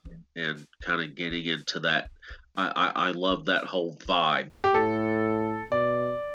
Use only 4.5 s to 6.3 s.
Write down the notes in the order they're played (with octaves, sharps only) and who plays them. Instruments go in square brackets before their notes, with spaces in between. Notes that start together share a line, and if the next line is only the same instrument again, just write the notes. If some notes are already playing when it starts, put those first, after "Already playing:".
[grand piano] G4
[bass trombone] A2 [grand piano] A4
[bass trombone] B2 [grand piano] D5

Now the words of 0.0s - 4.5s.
and kind of getting into that. I, I, I love that whole vibe.